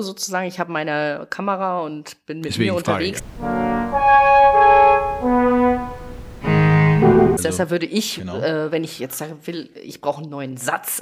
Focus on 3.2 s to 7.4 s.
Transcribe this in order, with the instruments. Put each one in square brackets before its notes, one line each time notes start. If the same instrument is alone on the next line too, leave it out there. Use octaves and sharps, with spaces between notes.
[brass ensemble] D3 F#3 A#3
C#5 G#5
G#4 A4 C#5 G#5
B3
[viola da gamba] G#2 D#3 G#3
[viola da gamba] E2 B2 [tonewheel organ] A3 F#4 G4